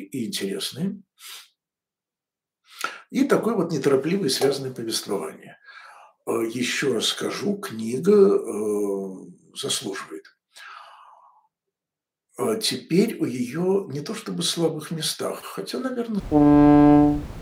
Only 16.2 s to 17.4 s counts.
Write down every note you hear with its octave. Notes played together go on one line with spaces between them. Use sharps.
D3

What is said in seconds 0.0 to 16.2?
и интересные. И такое вот неторопливое связанное повествование. Э, еще раз скажу, книга заслуживает. Теперь у ее не то чтобы слабых местах, хотя, наверное,